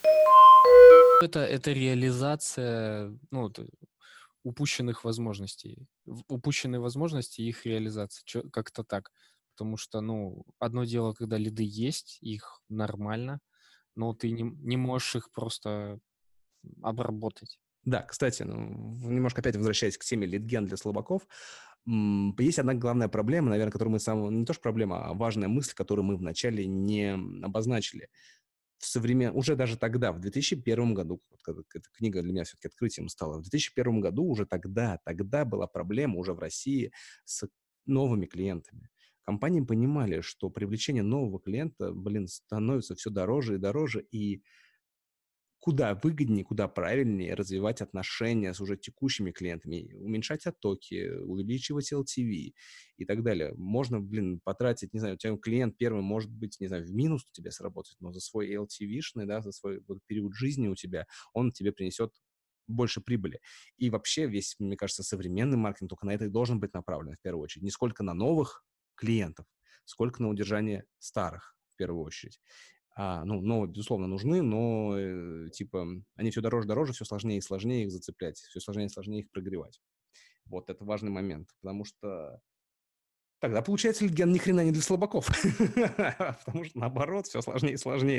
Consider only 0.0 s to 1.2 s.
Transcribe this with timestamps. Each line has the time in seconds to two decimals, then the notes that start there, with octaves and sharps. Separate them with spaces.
0.04 D#5
0.26 C6
0.65 B4
0.90 E6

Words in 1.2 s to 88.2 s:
это, это реализация, ну, упущенных возможностей. Упущенные возможности их реализации. Как-то так. Потому что, ну, одно дело, когда лиды есть, их нормально, но ты не, не можешь их просто обработать. Да, кстати, ну, немножко опять возвращаясь к теме литген для слабаков, есть одна главная проблема, наверное, которую мы сам... Не то что проблема, а важная мысль, которую мы вначале не обозначили в современ... уже даже тогда, в 2001 году, вот, когда эта книга для меня все-таки открытием стала, в 2001 году уже тогда, тогда была проблема уже в России с новыми клиентами. Компании понимали, что привлечение нового клиента, блин, становится все дороже и дороже, и куда выгоднее, куда правильнее развивать отношения с уже текущими клиентами, уменьшать оттоки, увеличивать LTV и так далее. Можно, блин, потратить, не знаю, у тебя клиент первый может быть, не знаю, в минус у тебя сработать, но за свой LTV-шный, да, за свой вот, период жизни у тебя, он тебе принесет больше прибыли. И вообще весь, мне кажется, современный маркетинг только на это и должен быть направлен в первую очередь. Не сколько на новых клиентов, сколько на удержание старых в первую очередь. А, ну, новые, безусловно, нужны, но, э, типа, они все дороже, дороже, все сложнее и сложнее их зацеплять, все сложнее и сложнее их прогревать. Вот, это важный момент, потому что тогда получается литген ни хрена не для слабаков, потому что, наоборот, все сложнее и сложнее